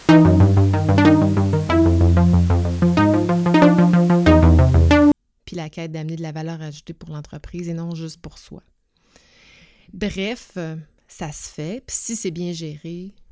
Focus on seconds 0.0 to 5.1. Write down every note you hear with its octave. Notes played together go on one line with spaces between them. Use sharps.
E3 D#4
F#2
G2
G2
D#3
G2
D4
D#3 D#4
G2
G2
D#3
F2 E4
F2
F2
F3
F2
F2
F2
F3
G#2 D#4
F3
F3
F3
D#4
F3 D4
F3
F3
F3
E2 D#4
E2
C3
E2
D4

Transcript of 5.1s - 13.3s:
puis la quête d'amener de la valeur ajoutée pour l'entreprise et non juste pour soi. Bref, euh, ça se fait, puis si c'est bien géré,